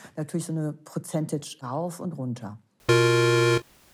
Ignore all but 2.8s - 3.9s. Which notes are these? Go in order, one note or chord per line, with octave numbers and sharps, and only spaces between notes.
B2 F4 A#4